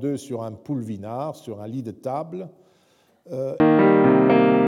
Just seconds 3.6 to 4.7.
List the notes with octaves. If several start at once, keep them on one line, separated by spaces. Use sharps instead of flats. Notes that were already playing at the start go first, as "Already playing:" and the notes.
Already playing: D#3 A#3
G3
C3
A#3